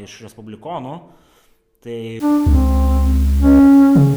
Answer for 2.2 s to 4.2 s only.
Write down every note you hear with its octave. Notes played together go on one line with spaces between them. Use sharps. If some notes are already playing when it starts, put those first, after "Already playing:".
D4
C#2 C4
C#4
C#3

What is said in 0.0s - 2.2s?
iš respublikonų. Tai